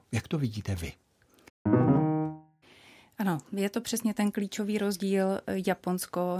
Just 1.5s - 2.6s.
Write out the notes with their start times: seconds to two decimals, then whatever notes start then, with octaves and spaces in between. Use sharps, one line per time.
1.65 G#2
1.73 B2
1.80 D#3
1.88 C#3
1.95 D#3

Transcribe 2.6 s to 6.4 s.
Ano, je to přesně ten klíčový rozdíl Japonsko,